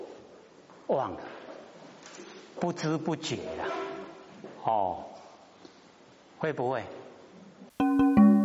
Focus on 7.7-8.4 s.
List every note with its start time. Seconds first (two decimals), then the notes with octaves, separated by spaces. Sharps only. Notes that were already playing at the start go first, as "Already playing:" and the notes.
7.80 C#4
7.99 C#4
8.17 G#3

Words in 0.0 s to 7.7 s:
忘了，不知不觉了，哦，会不会？